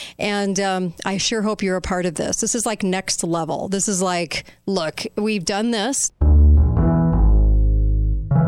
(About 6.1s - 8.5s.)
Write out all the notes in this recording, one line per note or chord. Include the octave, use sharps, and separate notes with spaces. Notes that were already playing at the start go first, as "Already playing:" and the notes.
D2
A#1
E2 E3
G#1
C#3 E3